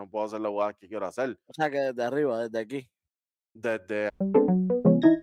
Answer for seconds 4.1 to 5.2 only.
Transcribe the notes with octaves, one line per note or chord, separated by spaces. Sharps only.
G3
G#3 B3 C4 D4 A4
F#3
B3
C#3 F3 G#3 B3 C#4
E3 D#4 E4 G#6 A#6